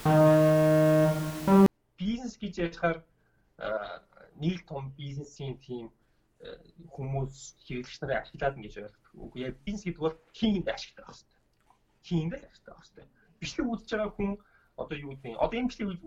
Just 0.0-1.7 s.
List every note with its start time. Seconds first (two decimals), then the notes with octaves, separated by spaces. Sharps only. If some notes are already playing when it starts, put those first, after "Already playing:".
0.05 D#3
1.47 G3